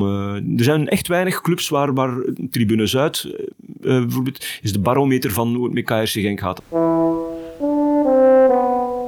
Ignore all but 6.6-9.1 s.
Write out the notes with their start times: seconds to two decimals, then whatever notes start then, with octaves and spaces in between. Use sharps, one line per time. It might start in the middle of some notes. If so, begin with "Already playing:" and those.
6.73 E3
7.61 D4
8.05 C4
8.49 B3